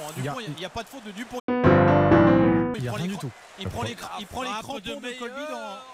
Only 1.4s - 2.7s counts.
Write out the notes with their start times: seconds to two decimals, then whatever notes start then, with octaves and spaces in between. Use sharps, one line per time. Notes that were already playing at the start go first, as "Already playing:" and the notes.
1.48 B3
1.64 G1 G2 D3 F3 C4
1.88 D4
2.11 B1 A2 E3 D4
2.27 C4
2.43 B3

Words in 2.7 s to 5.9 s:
Il Il, y a prend rien les, du tout. il prend les, il prend les crampons de de, Colby dans,